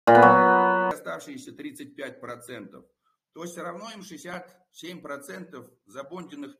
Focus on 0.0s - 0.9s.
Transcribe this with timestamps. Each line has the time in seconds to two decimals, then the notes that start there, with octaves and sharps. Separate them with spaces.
0.07 A#2
0.15 B3
0.22 F#3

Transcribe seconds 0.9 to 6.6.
оставшиеся 35%, то все равно им 67% забонденных